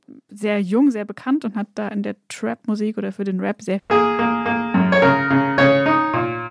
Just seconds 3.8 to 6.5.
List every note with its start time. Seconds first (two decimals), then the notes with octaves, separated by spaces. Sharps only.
3.90 A#3 G#4
4.19 A#3
4.46 A#3
4.74 F#2
4.92 C#5
5.02 C#3 A#4
5.31 C#3
5.58 C#3 C#5
5.86 D#4
6.13 A#2